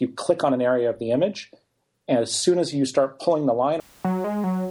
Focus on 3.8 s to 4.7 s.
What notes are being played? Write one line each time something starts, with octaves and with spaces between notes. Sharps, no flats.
F#3
G#3
F#3